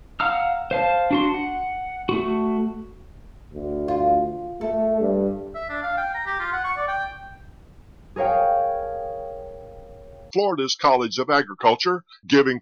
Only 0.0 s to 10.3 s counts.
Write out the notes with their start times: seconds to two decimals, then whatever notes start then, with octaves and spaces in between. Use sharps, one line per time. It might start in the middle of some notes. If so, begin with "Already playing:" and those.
0.20 F5 F#5 A#5 E6 F6
0.71 C5 F5 A5
1.11 D4 F#4 C6
1.34 F#5
2.09 A3 F#4
3.53 D2
3.88 F4
4.61 A3 A4
5.00 G2
5.55 E5
5.69 D4
5.83 F5
5.97 G5
6.15 A#5
6.26 G4
6.40 F4
6.53 F#5
6.64 C#6
6.77 D5
6.88 G5
8.16 G#4 A#4 C#5 F5 G5